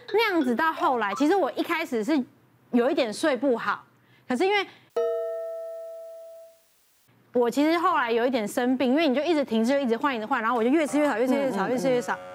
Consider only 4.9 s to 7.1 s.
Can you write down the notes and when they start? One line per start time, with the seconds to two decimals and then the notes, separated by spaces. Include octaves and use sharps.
4.96 A#4 E5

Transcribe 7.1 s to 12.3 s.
我其实后来有一点生病，因为你就一直停滞，就一直换，一直换，然后我就越吃越少，越吃越少，越吃越少。